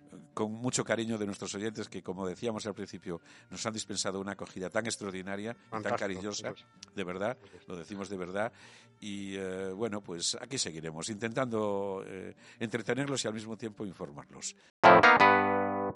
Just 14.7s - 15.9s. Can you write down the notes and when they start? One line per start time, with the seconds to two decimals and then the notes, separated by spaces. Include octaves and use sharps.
14.84 F2 A2 D#3 F3 E4
15.03 A#3 B3 D#4 F5
15.20 G2 B3 B4